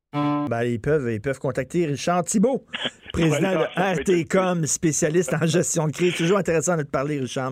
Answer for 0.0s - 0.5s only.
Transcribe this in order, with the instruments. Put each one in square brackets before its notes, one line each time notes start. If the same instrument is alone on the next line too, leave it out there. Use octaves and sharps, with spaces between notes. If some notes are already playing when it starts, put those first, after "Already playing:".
[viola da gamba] D3